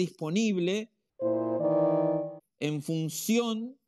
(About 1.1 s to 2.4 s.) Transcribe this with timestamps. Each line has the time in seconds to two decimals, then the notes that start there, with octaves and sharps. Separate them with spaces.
1.21 A#2 E4 C5
1.60 D#3 E3 D5